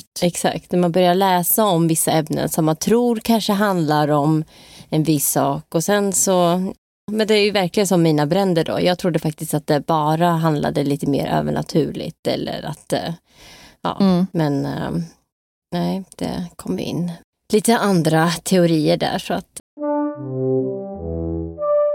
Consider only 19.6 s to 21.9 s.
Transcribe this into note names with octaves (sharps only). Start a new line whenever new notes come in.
D4
C3
G3
E2
D5